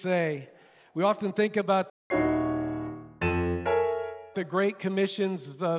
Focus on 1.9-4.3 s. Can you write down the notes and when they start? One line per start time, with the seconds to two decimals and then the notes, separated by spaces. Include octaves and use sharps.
2.10 D#1 D#4 E4 F#4 C#5 C7
3.21 F2 A4 A6 D#7 E7
3.65 A4 A#4 C#5 E5 G#5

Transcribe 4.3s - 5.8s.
the great commissions, the,